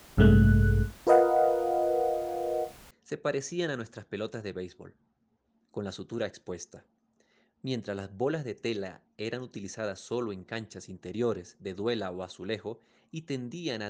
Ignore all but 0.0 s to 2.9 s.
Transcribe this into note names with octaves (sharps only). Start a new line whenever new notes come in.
A1 G2 C3 G#3 A3 F#6
F4 A#4 B4 D#5 F5 F#5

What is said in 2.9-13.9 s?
se parecían a nuestras pelotas de béisbol. con la sutura expuesta. Mientras las bolas de tela eran utilizadas solo en canchas interiores de duela o azulejo y tendían a